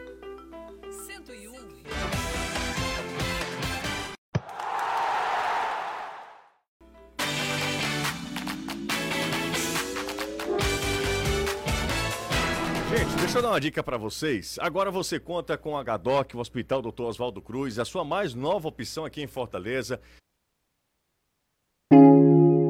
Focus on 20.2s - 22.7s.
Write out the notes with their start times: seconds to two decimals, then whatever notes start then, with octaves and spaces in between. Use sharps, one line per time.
21.91 D#3 C#4 F4 G#4